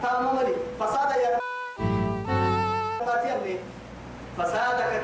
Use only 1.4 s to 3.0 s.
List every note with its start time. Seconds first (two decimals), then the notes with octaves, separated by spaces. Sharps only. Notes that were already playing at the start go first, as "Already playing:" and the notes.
Already playing: B4
1.79 A1 G2 F#3 A3 E4 G4
2.27 G1 G2 F#3 C4 F#4 A4